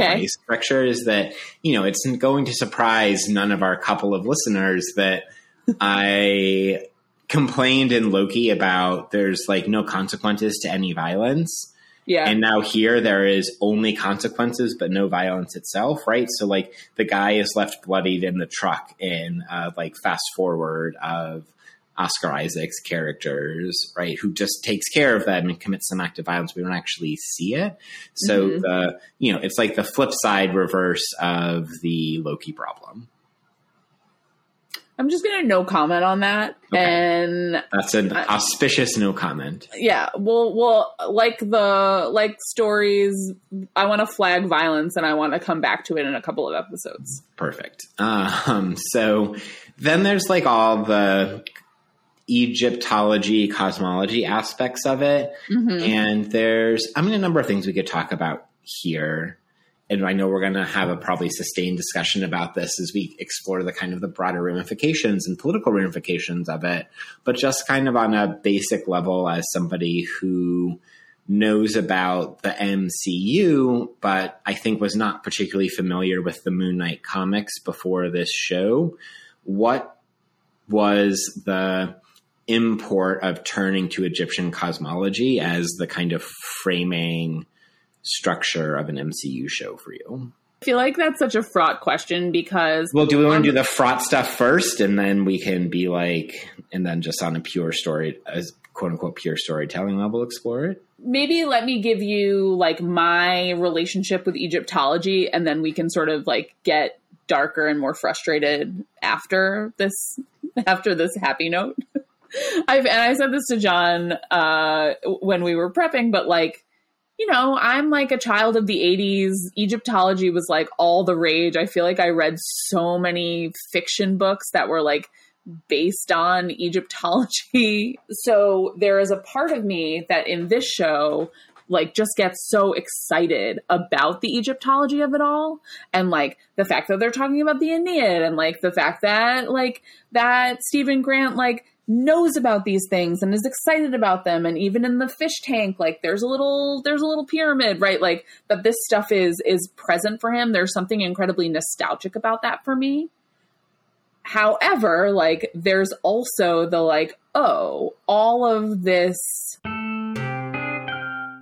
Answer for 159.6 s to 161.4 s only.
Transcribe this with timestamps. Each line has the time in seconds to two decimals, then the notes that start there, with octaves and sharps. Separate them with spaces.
159.65 A3 A4
160.16 C3 G4
160.54 D4 G#4
160.88 G5 F6